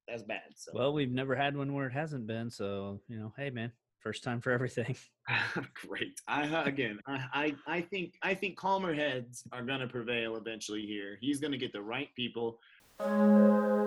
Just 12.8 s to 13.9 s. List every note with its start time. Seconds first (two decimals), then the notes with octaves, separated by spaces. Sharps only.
13.00 G#3 C#5
13.36 C5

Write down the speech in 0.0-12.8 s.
That's bad. So Well, we've never had one where it hasn't been. So, you know, hey, man, first time for everything. great. I again, I, I I think I think calmer heads are gonna prevail eventually here. He's gonna get the right people.